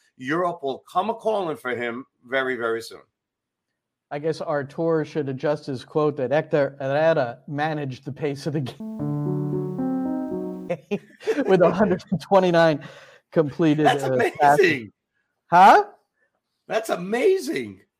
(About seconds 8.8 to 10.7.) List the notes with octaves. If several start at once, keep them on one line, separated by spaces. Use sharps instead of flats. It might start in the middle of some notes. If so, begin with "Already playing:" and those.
Already playing: A3
D3
F#3
F#3
C4
D#4
F#3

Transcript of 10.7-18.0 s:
game with 129 completed. That's uh, amazing. huh? That's amazing.